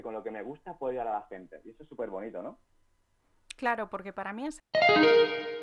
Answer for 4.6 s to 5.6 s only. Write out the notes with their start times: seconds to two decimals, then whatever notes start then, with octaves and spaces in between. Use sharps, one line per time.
4.75 D#5
4.82 F5
4.89 G#4
4.96 D#4
5.03 A#4